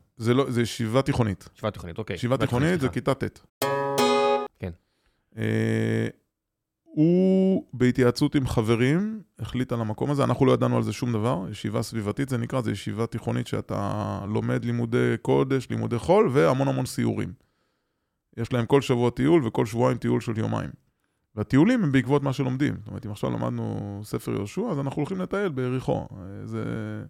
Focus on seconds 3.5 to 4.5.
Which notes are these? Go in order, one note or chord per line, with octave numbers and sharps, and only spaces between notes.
C#3
B3 G#4 C#5